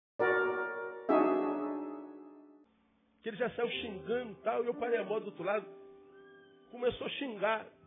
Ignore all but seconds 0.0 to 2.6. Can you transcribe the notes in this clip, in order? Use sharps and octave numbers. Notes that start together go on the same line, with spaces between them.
F#4 A#4 D5
D4 D#4 F#4 G#4 E5